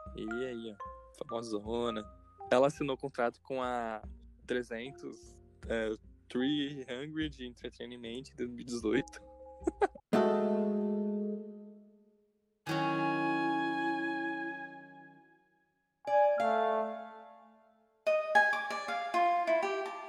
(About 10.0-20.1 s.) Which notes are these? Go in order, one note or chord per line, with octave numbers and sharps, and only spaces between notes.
G#3 A3 F#4 A4
D#3 F#3 C#4 E4 G#5
D5 G#5
A3 F5
D#5
G#5
D6
D5
F5
F4
E4
G4
A5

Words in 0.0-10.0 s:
E aí, ó, famosona. Ela assinou contrato com a 300, é, 300 Entertainment em 2018.